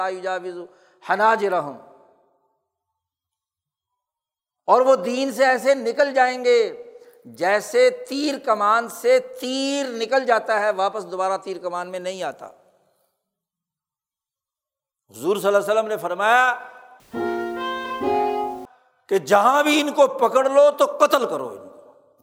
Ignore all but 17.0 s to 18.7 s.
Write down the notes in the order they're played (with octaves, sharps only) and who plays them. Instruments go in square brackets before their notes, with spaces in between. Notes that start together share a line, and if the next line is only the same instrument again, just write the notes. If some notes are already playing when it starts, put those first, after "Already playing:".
[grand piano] A#3 F4 G#4 [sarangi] A#4
[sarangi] C5
[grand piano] C4 F#4 C#5 F5 [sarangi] G#4